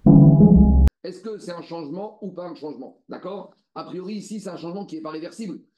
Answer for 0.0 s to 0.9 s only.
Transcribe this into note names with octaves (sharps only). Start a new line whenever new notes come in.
D3 E3 G3 C#4
F3 G#3
C2